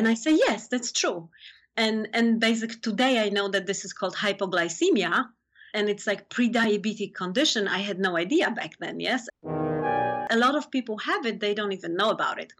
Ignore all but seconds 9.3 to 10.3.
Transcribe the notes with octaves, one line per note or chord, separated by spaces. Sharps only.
E2 G2 B2 D#3
B1 G4 D5 G5 G#5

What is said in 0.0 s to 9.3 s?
And i say yes that's true. And and basically today i know that this is called hypoglycemia and it's like pre-diabetic condition. I had no idea back then yes?